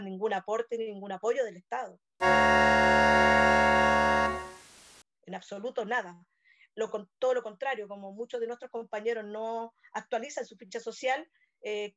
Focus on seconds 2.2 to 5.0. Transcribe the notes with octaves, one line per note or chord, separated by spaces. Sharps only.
D2 F#4 C#5 F5 A#5